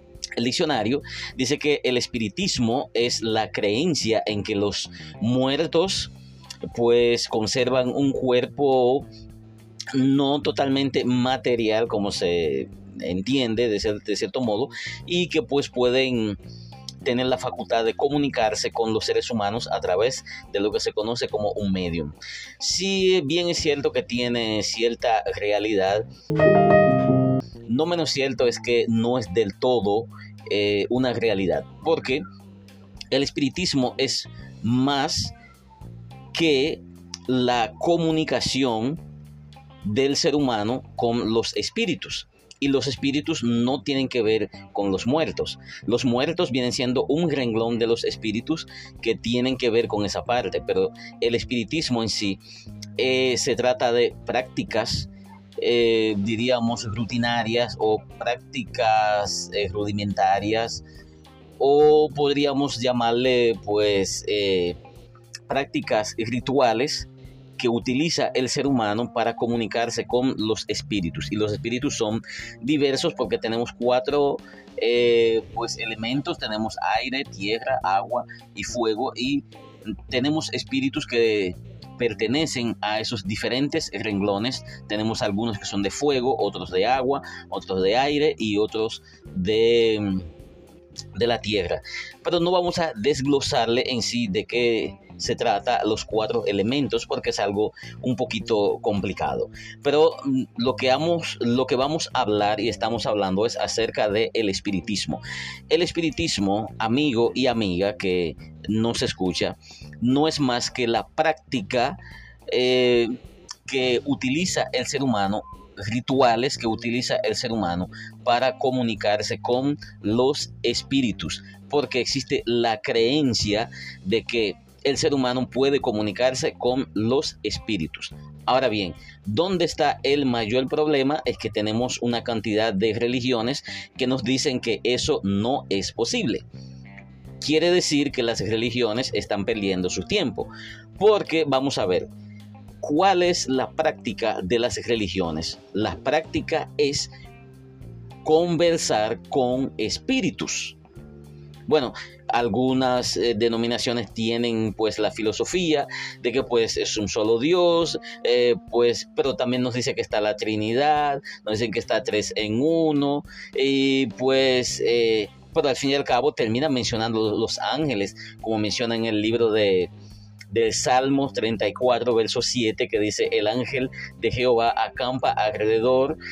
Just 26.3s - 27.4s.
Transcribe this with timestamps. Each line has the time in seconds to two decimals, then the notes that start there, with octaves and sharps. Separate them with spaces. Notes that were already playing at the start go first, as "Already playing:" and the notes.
Already playing: D#3 A4
26.39 D#5
26.45 G3
26.55 F5
26.66 G3 D#5
26.87 C3
27.08 C3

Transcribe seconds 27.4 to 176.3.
no menos cierto es que no es del todo eh, una realidad, porque el espiritismo es más que la comunicación del ser humano con los espíritus. Y los espíritus no tienen que ver con los muertos. Los muertos vienen siendo un renglón de los espíritus que tienen que ver con esa parte. Pero el espiritismo en sí eh, se trata de prácticas, eh, diríamos, rutinarias o prácticas eh, rudimentarias. O podríamos llamarle pues prácticas rituales que utiliza el ser humano para comunicarse con los espíritus. Y los espíritus son diversos porque tenemos cuatro eh, pues, elementos, tenemos aire, tierra, agua y fuego. Y tenemos espíritus que pertenecen a esos diferentes renglones. Tenemos algunos que son de fuego, otros de agua, otros de aire y otros de, de la tierra. Pero no vamos a desglosarle en sí de qué se trata los cuatro elementos porque es algo un poquito complicado. Pero mm, lo que, vamos, lo que vamos a hablar y estamos hablando es acerca del el espiritismo. El espiritismo, amigo y amiga que no se escucha, no es más que la práctica eh, que utiliza el ser humano rituales que utiliza el ser humano para comunicarse con los espíritus, porque existe la creencia de que el ser humano puede comunicarse con los espíritus. Ahora bien, ¿dónde está el mayor problema? Es que tenemos una cantidad de religiones que nos dicen que eso no es posible. Quiere decir que las religiones están perdiendo su tiempo. Porque vamos a ver, ¿cuál es la práctica de las religiones? La práctica es conversar con espíritus. Bueno, algunas eh, denominaciones tienen pues la filosofía de que pues es un solo Dios, eh, pues, pero también nos dice que está la Trinidad, nos dicen que está tres en uno, y pues, eh, pero al fin y al cabo termina mencionando los ángeles, como menciona en el libro de, del Salmos 34, verso 7, que dice, el ángel de Jehová acampa alrededor.